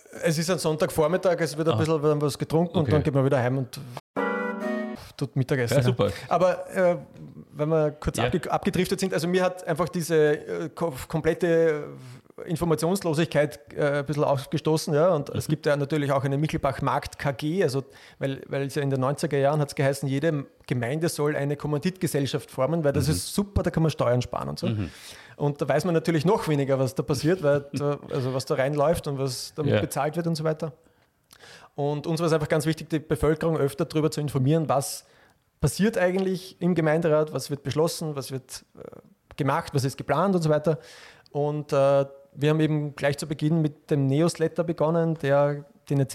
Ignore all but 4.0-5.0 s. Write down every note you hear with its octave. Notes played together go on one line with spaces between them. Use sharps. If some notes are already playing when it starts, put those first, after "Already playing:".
G3 A3 C#4 A#4 B4
A3 B3 F#4 D#5